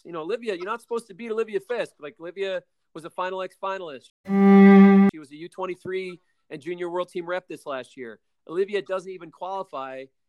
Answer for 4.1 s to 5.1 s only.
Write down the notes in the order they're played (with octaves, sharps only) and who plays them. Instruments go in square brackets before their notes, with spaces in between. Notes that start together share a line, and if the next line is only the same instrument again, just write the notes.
[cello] G3